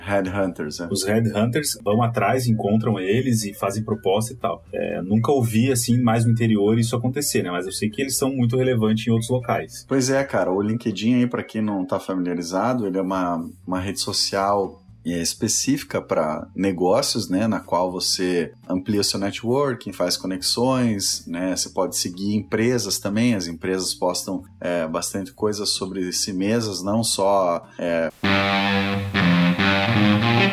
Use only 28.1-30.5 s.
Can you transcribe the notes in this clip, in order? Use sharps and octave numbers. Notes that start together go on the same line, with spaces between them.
G2
G2
F2
G2
A#2
G#2
A#2
G3